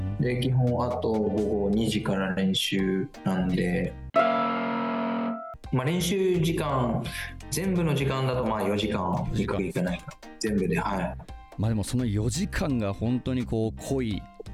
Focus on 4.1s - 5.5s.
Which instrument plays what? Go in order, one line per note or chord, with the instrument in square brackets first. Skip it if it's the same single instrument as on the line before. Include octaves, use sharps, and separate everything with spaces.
[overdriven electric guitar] A#3 C#4 [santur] E5 F5